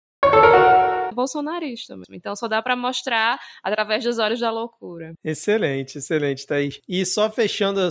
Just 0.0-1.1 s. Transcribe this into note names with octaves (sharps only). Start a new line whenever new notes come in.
C#5
A4
A#4
F#4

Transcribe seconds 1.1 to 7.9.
bolsonarista. Então só dá para mostrar através dos olhos da loucura. Excelente, excelente, Thaís. E só fechando